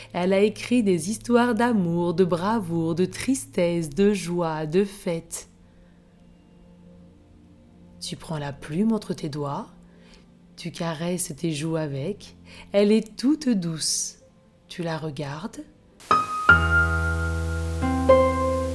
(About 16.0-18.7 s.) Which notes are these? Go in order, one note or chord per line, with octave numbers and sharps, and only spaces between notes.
D#6
E2 F6
C4
C5 C6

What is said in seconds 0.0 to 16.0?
Elle a écrit des histoires d'amour, de bravoure, de tristesse, de joie, de fête. Tu prends la plume entre tes doigts, tu caresses tes joues avec, elle est toute douce. Tu la regardes,